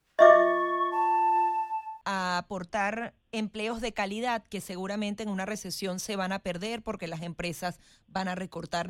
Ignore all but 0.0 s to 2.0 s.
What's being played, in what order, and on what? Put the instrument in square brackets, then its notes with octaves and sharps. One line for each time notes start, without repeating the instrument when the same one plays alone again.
[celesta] F4 A6 [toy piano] D#5 E5 D6 [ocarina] C#6
[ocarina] A5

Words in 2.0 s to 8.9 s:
a, aportar empleos de calidad que seguramente en una recesión se van a perder porque las empresas van a recortar